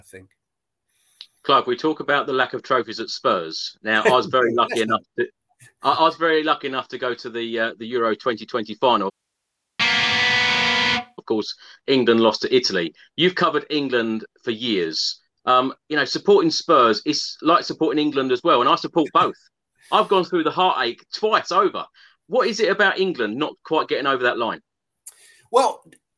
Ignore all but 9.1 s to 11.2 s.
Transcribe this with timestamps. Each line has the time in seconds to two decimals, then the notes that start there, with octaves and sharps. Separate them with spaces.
9.80 A#3 B3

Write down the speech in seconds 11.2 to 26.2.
Of course, England lost to Italy. You've covered England for years. Um, you know, supporting Spurs is like supporting England as well, and I support both. I've gone through the heartache twice over. What is it about England not quite getting over that line? Well,